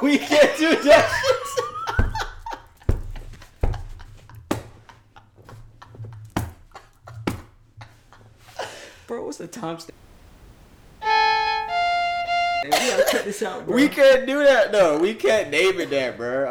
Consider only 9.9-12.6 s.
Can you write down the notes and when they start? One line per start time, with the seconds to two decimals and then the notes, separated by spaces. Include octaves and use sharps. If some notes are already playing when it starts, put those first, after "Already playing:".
11.04 A4 G#5
11.70 F5
12.27 F5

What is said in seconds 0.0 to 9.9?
We can't do that Bro, what's the timestamp?